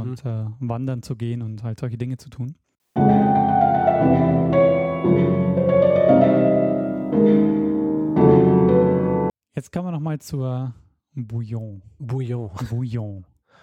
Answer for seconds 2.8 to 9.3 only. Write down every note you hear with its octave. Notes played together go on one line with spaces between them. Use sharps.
F2 C#3 F3 G#3 F#5
G5
G5
G5
F#5
F5
F#5
E5
E2 C3 E3
C#5
F#2 C#3 F3
C5
C#5
D5
D#5
C3 E3 G3 C4 D#4 F5
E5
D#5
D#2 D#3 G#3 C#4 A#4
F2 C#3 F#3 A3 C#4
B4